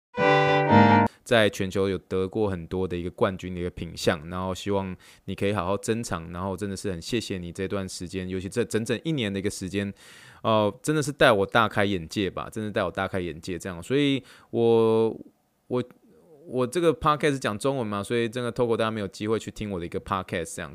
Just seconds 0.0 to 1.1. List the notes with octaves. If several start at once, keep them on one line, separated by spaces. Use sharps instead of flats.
D3 G4 B4
G#2 A#3 D4 D#4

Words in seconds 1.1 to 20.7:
在全球有得过很多的一个冠军的一个品相。然后希望你可以好好珍藏。然后真的是很谢谢你这段时间，尤其这整整一年的一个时间，哦、呃，真的是带我大开眼界吧，真的带我大开眼界这样。所以我我。我这个 podcast 讲中文嘛，所以真的透过大家没有机会去听我的一个 podcast 这样。